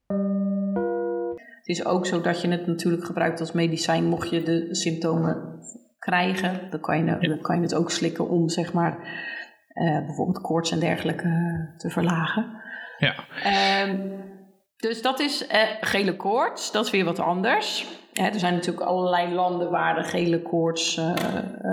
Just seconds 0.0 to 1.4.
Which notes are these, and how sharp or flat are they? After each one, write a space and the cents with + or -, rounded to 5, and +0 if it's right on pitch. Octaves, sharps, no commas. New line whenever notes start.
G3 +0 D#5 -45
F4 -10 B4 -45 F5 +0